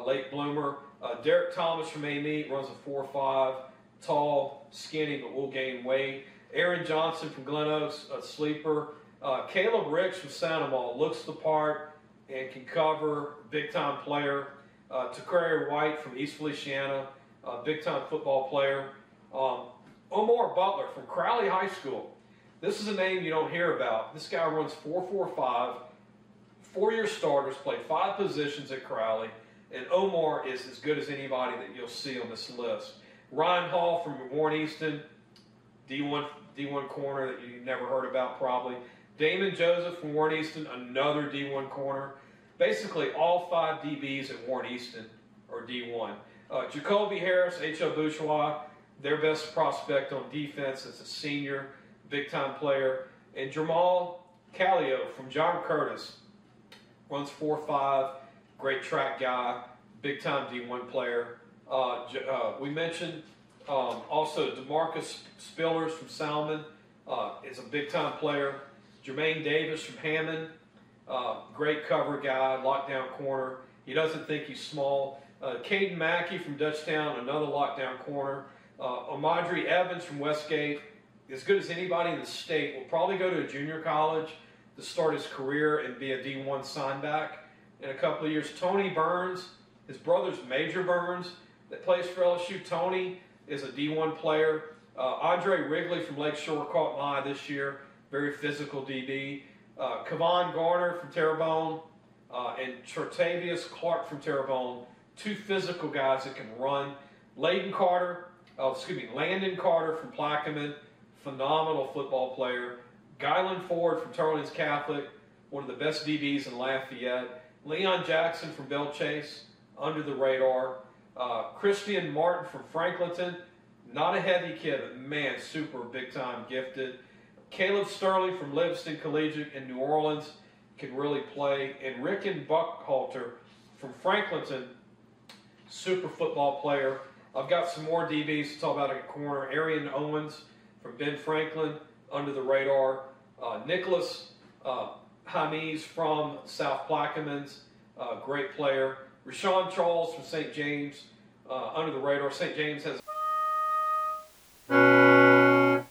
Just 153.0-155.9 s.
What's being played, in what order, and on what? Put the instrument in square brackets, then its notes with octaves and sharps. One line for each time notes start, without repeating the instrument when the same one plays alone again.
[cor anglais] D#5
[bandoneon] B2 C#4 [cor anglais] B4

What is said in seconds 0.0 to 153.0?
late bloomer. Uh, Derek Thomas from AME runs a 4-5, tall, skinny, but will gain weight. Aaron Johnson from Glen Oaks, a sleeper. Uh, Caleb Ricks from Sandoval looks the part and can cover, big time player. Uh, Takari White from East Feliciana, a big time football player. Um, Omar Butler from Crowley High School. This is a name you don't hear about. This guy runs 445, four year starters, played five positions at Crowley, and Omar is as good as anybody that you'll see on this list. Ryan Hall from Warren Easton, D1, D1 corner that you've never heard about probably. Damon Joseph from Warren Easton, another D1 corner. Basically, all five DBs at Warren Easton are D1. Uh, Jacoby Harris, H.L. Bourgeois, their best prospect on defense as a senior, big time player. And Jamal Callio from John Curtis runs 4 5, great track guy, big time D1 player. Uh, uh, we mentioned um, also Demarcus Spillers from Salmen uh, is a big time player. Jermaine Davis from Hammond, uh, great cover guy, lockdown corner. He doesn't think he's small. Uh, Caden Mackey from Dutchtown, another lockdown corner. Uh, Evans from Westgate, as good as anybody in the state, will probably go to a junior college to start his career and be a D1 sign back in a couple of years. Tony Burns, his brother's Major Burns, that plays for LSU. Tony is a D1 player. Uh, Andre Wrigley from Lakeshore caught my eye this year very physical DB. Uh, Kavon Garner from Terrebonne uh, and Chartavius Clark from Terrebonne, two physical guys that can run. Layden Carter, oh, excuse me, Landon Carter from Plaquemine, phenomenal football player. Guyland Ford from Teurlings Catholic, one of the best DBs in Lafayette. Leon Jackson from Belle Chasse, under the radar. Uh, Christian Martin from Franklinton, not a heavy kid, but man, super big time gifted. Caleb Sterling from Livingston Collegiate in New Orleans can really play. And Ricken Buckhalter from Franklinton, super football player. I've got some more DBs to talk about at corner. Arian Owens from Ben Franklin, under the radar. Uh, Nicholas uh, Hamis from South Plaquemines, uh, great player. Rashawn Charles from St. James, uh, under the radar. St. James has